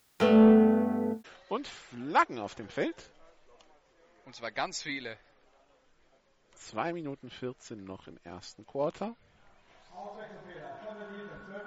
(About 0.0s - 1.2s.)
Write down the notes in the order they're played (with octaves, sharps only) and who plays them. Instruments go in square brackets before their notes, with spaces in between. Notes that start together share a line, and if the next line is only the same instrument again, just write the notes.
[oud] G2 A3 B3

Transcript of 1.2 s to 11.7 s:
Und Flaggen auf dem Feld. Und zwar ganz viele. 2 Minuten 14 noch im ersten Quarter.